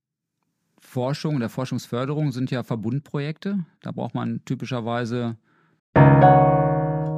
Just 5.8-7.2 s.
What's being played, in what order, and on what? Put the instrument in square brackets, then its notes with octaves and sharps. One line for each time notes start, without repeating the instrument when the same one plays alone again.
[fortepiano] C#2 [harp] D#3
[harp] C#5 F#5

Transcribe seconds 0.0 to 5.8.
Forschung, der Forschungsförderung sind ja Verbundprojekte. Da braucht man typischerweise